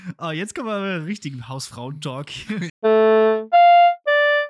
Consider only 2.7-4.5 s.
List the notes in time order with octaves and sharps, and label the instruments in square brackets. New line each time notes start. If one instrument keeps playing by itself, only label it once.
[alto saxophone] A3
F5
D5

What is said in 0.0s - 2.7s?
Ah, jetzt kommen wir mit richtigen Hausfrauen-Talk.